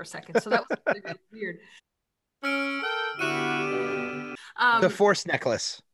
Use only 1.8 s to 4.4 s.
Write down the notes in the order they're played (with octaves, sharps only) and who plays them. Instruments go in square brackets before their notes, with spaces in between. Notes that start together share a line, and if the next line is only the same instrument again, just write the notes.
[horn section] C#4 [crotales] E6 F6 D7
[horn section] A4 A#4 G5
[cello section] D3 B3 G4 [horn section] E4 F#4 [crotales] D#7 E7
[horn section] G2 B2